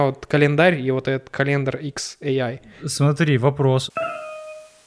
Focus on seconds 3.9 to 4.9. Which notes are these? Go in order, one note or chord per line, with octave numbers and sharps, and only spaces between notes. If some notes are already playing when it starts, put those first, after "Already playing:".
E5
F5
D#5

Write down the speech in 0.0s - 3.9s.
вот календарь и вот этот календарь XAI. Смотри, вопрос,